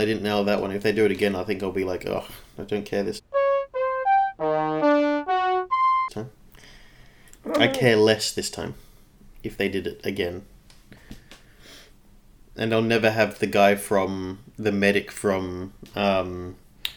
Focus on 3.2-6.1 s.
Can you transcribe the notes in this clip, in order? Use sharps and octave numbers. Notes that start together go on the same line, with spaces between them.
C#5
C5
G5
D#3
D4
F#4
C6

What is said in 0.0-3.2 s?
They didn't nail that one. If they do it again, I think I'll be like, oh, I don't care this